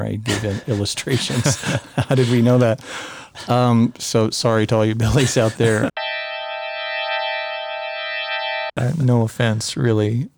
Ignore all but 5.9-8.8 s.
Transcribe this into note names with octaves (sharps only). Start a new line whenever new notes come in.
D#5 E5 G5 A5